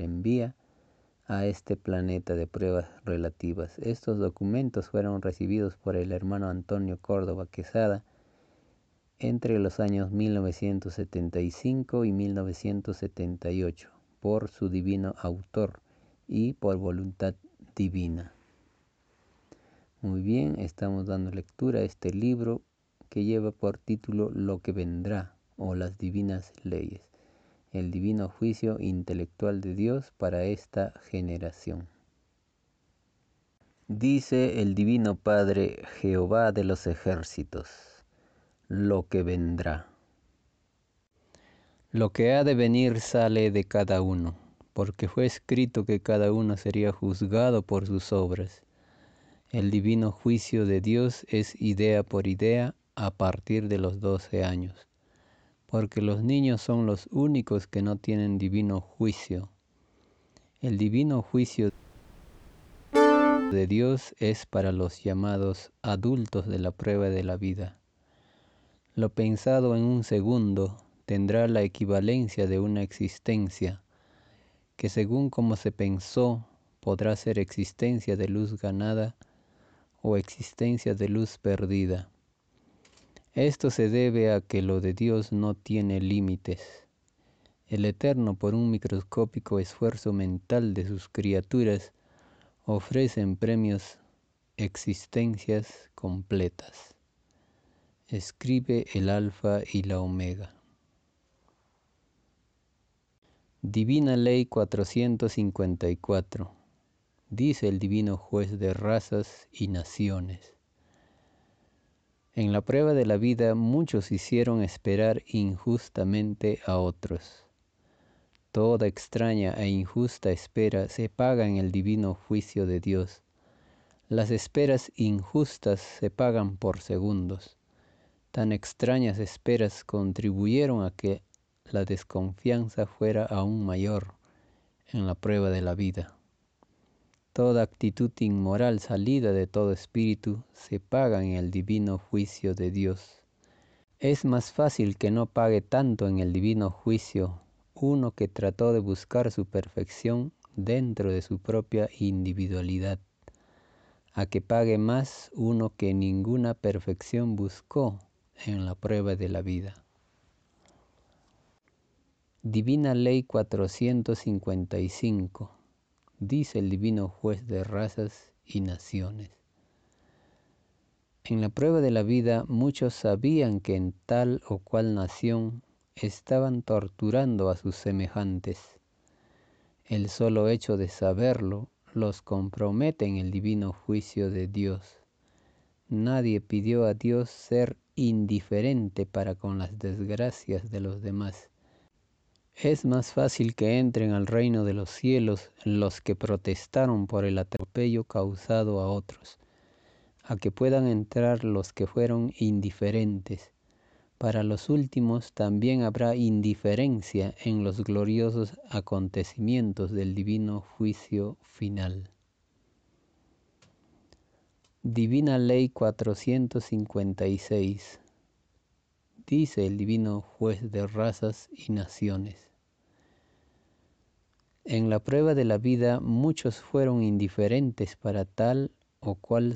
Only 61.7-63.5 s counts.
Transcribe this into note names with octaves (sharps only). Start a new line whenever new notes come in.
C4 D4 A4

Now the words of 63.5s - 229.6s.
de Dios es para los llamados adultos de la prueba de la vida. Lo pensado en un segundo tendrá la equivalencia de una existencia que según como se pensó podrá ser existencia de luz ganada o existencia de luz perdida. Esto se debe a que lo de Dios no tiene límites. El Eterno, por un microscópico esfuerzo mental de sus criaturas, ofrece en premios existencias completas. Escribe el Alfa y la Omega. Divina Ley 454. Dice el divino juez de razas y naciones. En la prueba de la vida muchos hicieron esperar injustamente a otros. Toda extraña e injusta espera se paga en el divino juicio de Dios. Las esperas injustas se pagan por segundos. Tan extrañas esperas contribuyeron a que la desconfianza fuera aún mayor en la prueba de la vida. Toda actitud inmoral salida de todo espíritu se paga en el divino juicio de Dios. Es más fácil que no pague tanto en el divino juicio uno que trató de buscar su perfección dentro de su propia individualidad, a que pague más uno que ninguna perfección buscó en la prueba de la vida. Divina Ley 455, dice el Divino Juez de razas y naciones. En la prueba de la vida muchos sabían que en tal o cual nación estaban torturando a sus semejantes. El solo hecho de saberlo los compromete en el divino juicio de Dios. Nadie pidió a Dios ser indiferente para con las desgracias de los demás es más fácil que entren al reino de los cielos los que protestaron por el atropello causado a otros, a que puedan entrar los que fueron indiferentes. Para los últimos también habrá indiferencia en los gloriosos acontecimientos del divino juicio final. Divina Ley 456 dice el divino juez de razas y naciones. En la prueba de la vida muchos fueron indiferentes para tal o cual